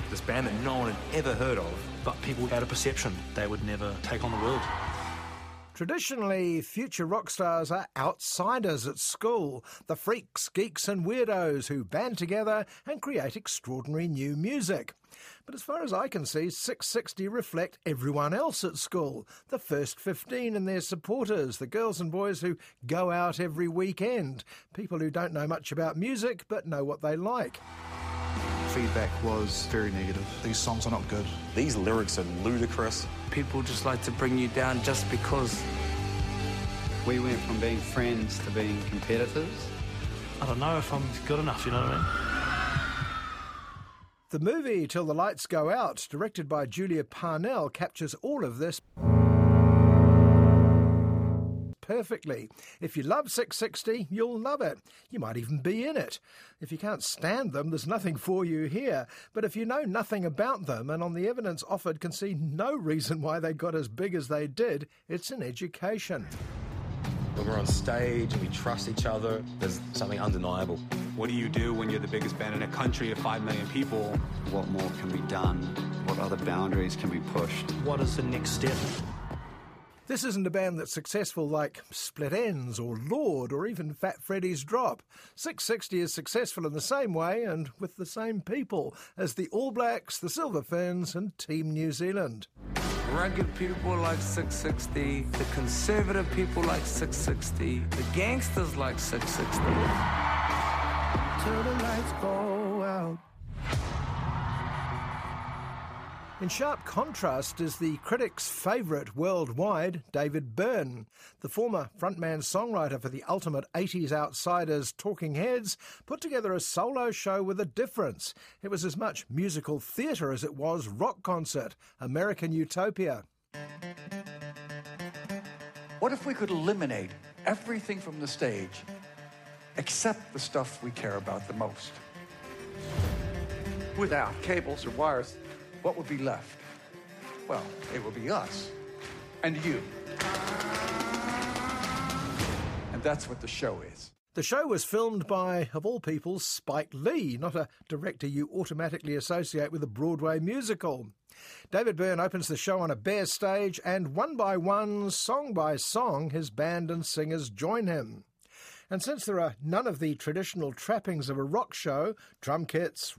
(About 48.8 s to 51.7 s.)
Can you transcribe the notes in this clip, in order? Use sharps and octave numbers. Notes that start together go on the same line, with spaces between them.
E2 A2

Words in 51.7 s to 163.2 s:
perfectly. If you love Six60, you'll love it. You might even be in it. If you can't stand them, there's nothing for you here. But if you know nothing about them and on the evidence offered can see no reason why they got as big as they did, it's an education. When we're on stage and we trust each other, there's something undeniable. What do you do when you're the biggest band in a country of 5 million people? What more can be done? What other boundaries can be pushed? What is the next step? This isn't a band that's successful like Split Enz or Lorde or even Fat Freddy's Drop. Six60 is successful in the same way and with the same people as the All Blacks, the Silver Ferns, and Team New Zealand. Rugged people like Six60, the conservative people like Six60, the gangsters like Six60. Till the lights go out. In sharp contrast is the critics' favourite worldwide, David Byrne. The former frontman songwriter for the ultimate 80s outsiders Talking Heads put together a solo show with a difference. It was as much musical theatre as it was rock concert, American Utopia. What if we could eliminate everything from the stage except the stuff we care about the most? Without cables or wires, what would be left? Well, it would be us and you. And that's what the show is. The show was filmed by, of all people, Spike Lee, not a director you automatically associate with a Broadway musical. David Byrne opens the show on a bare stage, and one by one, song by song, his band and singers join him. And since there are none of the traditional trappings of a rock show drum kits,